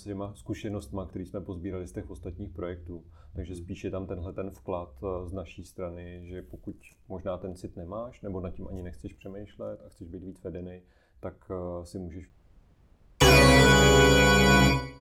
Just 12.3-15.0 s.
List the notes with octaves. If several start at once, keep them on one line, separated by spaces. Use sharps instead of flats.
C2 C#3 B4 C#6 D7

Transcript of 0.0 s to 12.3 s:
těma zkušenostma, které jsme pozbírali z těch ostatních projektů. Takže hmm. spíš je tam tenhle ten vklad eh, z naší strany, že pokud možná ten cit nemáš, nebo nad tím ani nechceš přemýšlet a chceš být víc vedený, tak eh, si můžeš